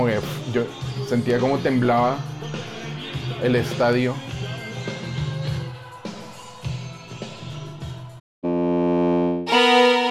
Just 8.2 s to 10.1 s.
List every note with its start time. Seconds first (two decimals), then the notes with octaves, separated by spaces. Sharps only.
8.44 F2
9.48 B3 A#4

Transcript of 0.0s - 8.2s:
que yo sentía como temblaba el estadio.